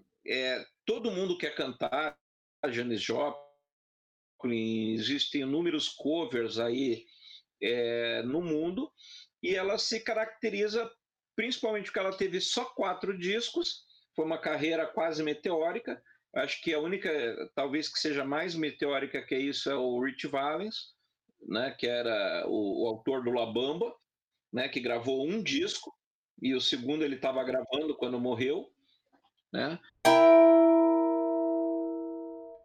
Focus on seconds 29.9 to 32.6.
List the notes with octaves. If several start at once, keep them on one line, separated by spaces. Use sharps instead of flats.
E4 A#4 G5